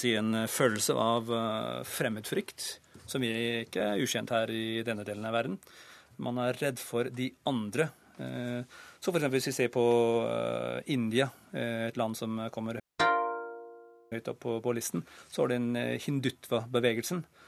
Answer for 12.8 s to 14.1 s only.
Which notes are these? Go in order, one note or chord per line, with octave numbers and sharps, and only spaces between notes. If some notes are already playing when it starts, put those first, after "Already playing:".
F4 A#4 D5 G5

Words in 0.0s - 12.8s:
si en eh, følelse av uh, fremmedfrykt, som vi ikke er ukjent her i denne delen av verden. Man er redd for de andre. Så f.eks. hvis vi ser på India, et land som kommer